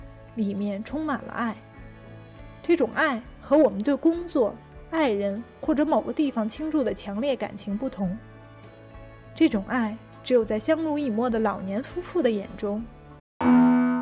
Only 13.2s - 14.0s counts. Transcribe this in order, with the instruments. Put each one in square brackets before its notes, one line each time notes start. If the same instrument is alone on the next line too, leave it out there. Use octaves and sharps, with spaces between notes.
[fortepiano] E2